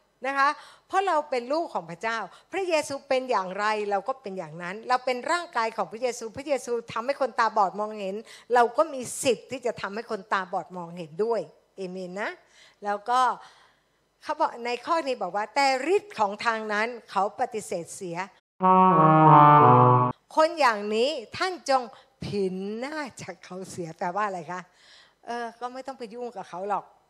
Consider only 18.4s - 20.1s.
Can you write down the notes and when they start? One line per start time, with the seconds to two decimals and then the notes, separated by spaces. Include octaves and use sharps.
18.62 F#3
18.95 D#3
19.28 D3
19.61 B2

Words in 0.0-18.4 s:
นะคะเพราะเราเป็นลูกของพระเจ้าพระเยซูเป็นอย่างไรเราก็เป็นอย่างนั้น เราเป็นร่างกายของพระเยซู พระเยซูทำให้คนตาบอดมองเห็นเราก็มีสิทธิ์ที่จะทำให้คนตาบอดมองเห็นด้วยเอเมนนะแล้วก็เขาบอกในข้อนี้บอกว่า แต่ฤทธิ์ของทางนั้นเขาปฏิเสธเสีย